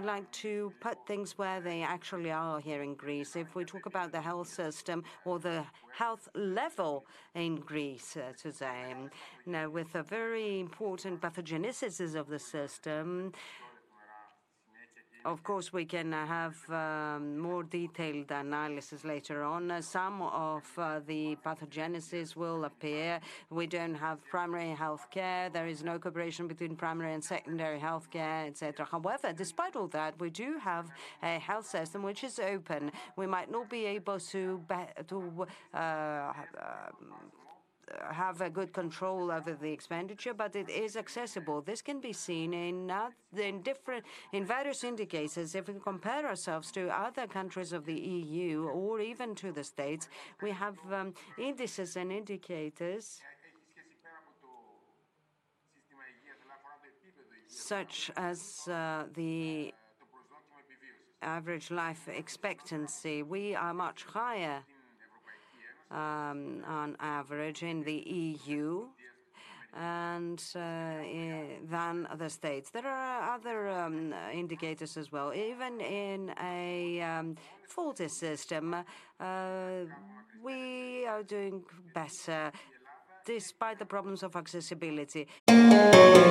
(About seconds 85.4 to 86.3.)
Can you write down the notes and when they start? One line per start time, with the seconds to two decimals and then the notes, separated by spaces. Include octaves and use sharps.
85.48 A#3
85.71 G#3
85.93 F#3
86.15 F3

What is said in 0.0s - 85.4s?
like to put things where they actually are here in Greece. If we talk about the health system or the health level in Greece uh, today, now with a very important pathogenicity of the system, Of course, we can have um, more detailed analysis later on. Uh, some of uh, the pathogenesis will appear. We don't have primary health care. There is no cooperation between primary and secondary health care, etc. However, despite all that, we do have a health system which is open. We might not be able to, uh, have a good control over the expenditure, but it is accessible. This can be seen in, in different, in various indicators. If we compare ourselves to other countries of the EU or even to the States, we have um, indices and indicators such as uh, the average life expectancy. We are much higher on average in the EU and uh, than the states. There are other um, indicators as well. Even in a um, faulty system, uh, we are doing better despite the problems of accessibility.